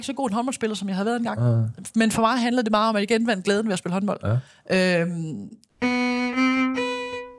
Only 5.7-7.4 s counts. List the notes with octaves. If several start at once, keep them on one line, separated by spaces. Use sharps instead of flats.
B3
C4
B4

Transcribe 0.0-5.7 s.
ikke så god en håndboldspiller, som jeg havde været engang. Ja. Men for mig handlede det meget om, at jeg genvandt glæden ved at spille håndbold. Ja. Øhm,